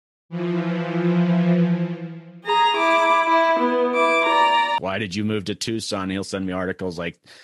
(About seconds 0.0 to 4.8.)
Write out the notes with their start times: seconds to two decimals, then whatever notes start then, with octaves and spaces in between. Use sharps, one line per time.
0.29 E3 F3
2.45 G#4 A#5
2.76 E4 D6
3.28 E4
3.59 B3
3.94 E4 D6
4.26 D5 A#5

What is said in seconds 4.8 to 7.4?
Why did you move to tucson? He'll send me articles like